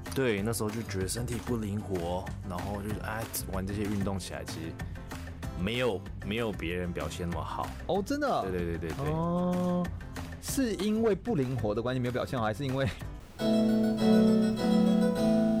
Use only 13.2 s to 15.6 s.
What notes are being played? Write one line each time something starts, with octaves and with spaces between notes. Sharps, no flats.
B2 A3 E4 F#5
E5
F#5
F#5
B2 F#3 A3 E4 E5
B4
A4
F#4
A2 F#3 B3 E4 E5
E5
C#5
B4
A2 E3 B3 B4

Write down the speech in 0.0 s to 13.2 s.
对，那时候就觉得身体不灵活，然后就是哎玩这些运动起来其实没有没有别人表现那么好。哦，真的？对对对对对。哦，是因为不灵活的关系没有表现好，还是因为